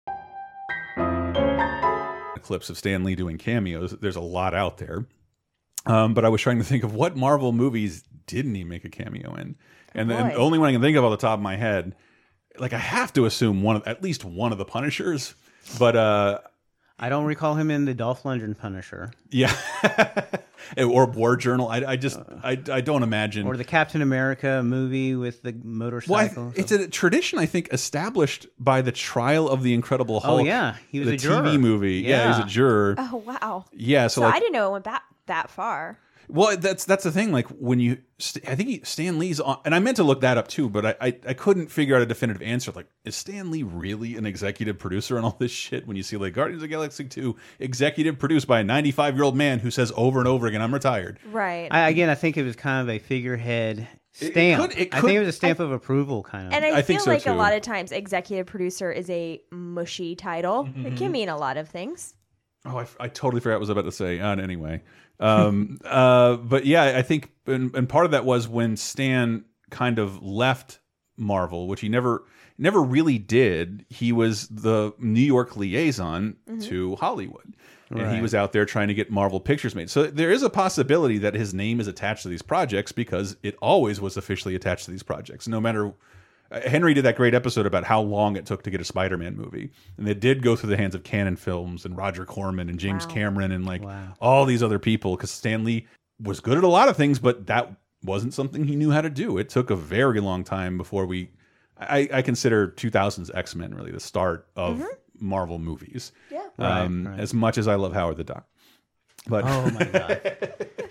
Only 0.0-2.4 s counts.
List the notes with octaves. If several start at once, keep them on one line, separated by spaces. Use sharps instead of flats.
G5
G6 A#6 B6
F2 F3 E4 D#6
D2 A3 C#4 C5 C#5 G7
A5 A#5 G6 A6
F#4 G#4 A4 E5 B5